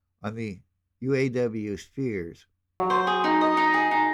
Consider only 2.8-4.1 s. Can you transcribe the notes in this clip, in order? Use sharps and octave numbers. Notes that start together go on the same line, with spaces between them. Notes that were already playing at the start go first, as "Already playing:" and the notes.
Already playing: F#3
C5
G#4
D#4
D#5
D#4
G#4
D#4